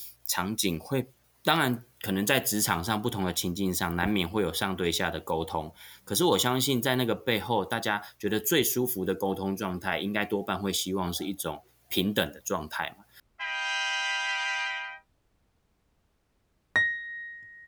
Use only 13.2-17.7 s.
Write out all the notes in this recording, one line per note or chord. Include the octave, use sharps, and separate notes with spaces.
D#5 F5 G5 B5
A#6